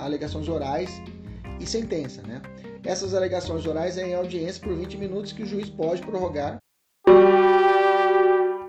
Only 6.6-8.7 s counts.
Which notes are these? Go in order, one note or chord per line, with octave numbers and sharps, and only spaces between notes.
G3 F#4 G4